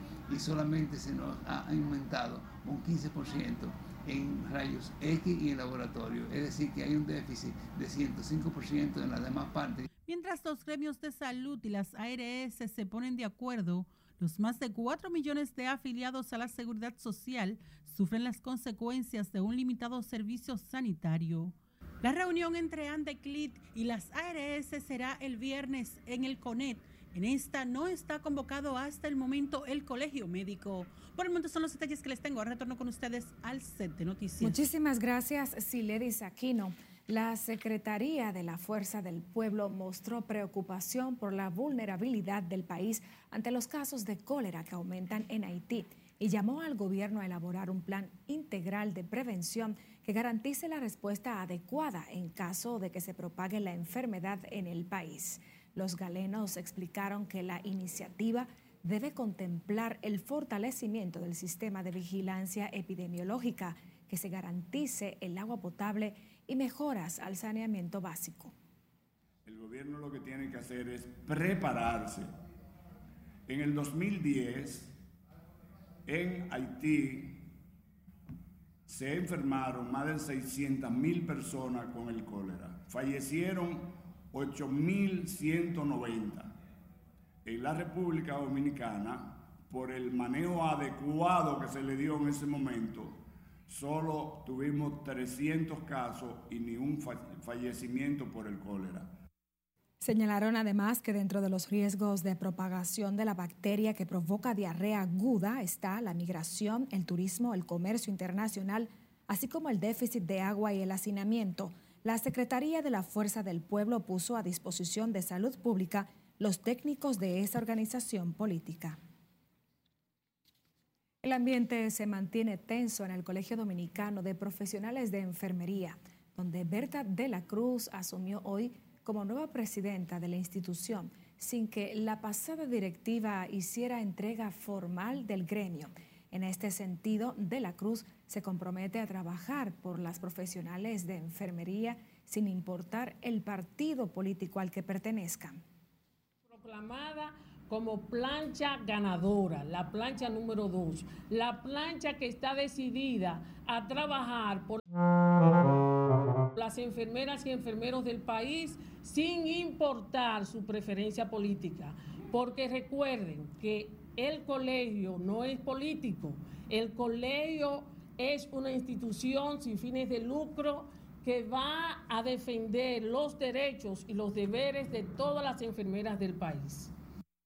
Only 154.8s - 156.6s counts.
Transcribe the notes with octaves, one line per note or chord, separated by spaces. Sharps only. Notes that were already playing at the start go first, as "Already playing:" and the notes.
F3
E3
F3
C#3
C3
C#3
B2
C3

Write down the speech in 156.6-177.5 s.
las enfermeras y enfermeros del país sin importar su preferencia política. Porque recuerden que el colegio no es político, el colegio es una institución sin fines de lucro que va a defender los derechos y los deberes de todas las enfermeras del país.